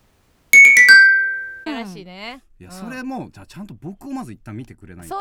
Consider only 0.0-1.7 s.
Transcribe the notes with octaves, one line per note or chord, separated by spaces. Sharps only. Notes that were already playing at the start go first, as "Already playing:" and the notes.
C#7
D7
B6
G6